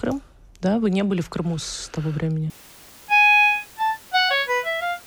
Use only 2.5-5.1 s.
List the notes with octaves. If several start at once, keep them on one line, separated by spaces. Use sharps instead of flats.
G#5
A5
F#5
C#5
B4
E5
F5